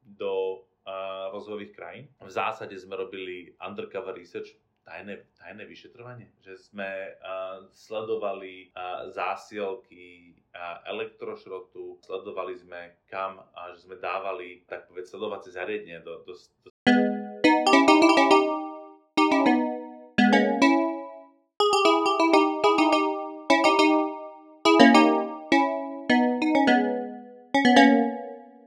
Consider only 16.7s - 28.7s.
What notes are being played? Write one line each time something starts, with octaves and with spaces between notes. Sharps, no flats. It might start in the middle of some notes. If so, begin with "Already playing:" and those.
G#3 B3
B3 D#4
G4
C#4 E4
D#4 G4
E4
G4
C#4 E4
D#4 G4
D#4 G4
C#4 E4
B3 D#4
G#3 B3
A#3 C#4
C#4 E4
G#4
G4
E4 G#4
G4
E4
D#4 G4
E4 G#4
D#4 G4
D#4 G4
C#4 E4
D#4 G4
D#4 G4
E4 G#4
A#3 C#4
D#4 G4
C#4 E4
B3 D#4
D#4
C#4
G#3 B3
C#4
B3
A#3 C#4